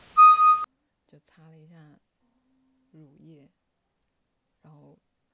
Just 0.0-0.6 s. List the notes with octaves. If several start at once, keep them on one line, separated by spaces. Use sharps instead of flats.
D#6